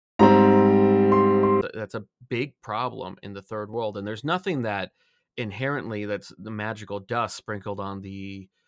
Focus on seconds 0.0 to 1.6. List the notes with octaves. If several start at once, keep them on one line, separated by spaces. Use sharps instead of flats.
G#2 G3 C4 A#5
C6
C6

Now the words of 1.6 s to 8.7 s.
a, that's a big problem in the third world. And there's nothing that inherently that's the magical dust sprinkled on the